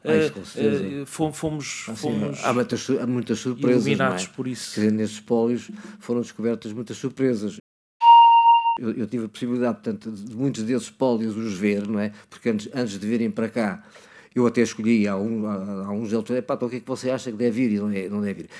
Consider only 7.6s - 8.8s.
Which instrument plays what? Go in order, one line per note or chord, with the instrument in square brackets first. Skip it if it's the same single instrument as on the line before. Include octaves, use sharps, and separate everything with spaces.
[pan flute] A#5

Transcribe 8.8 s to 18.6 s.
Eu, eu, tive a possibilidade, portanto, de muitos desses espólios os ver, não é? Porque antes, antes de virem para cá eu até escolhi há, um, há, há uns deles, então o que é que você acha que deve ir e não, é, não deve ir?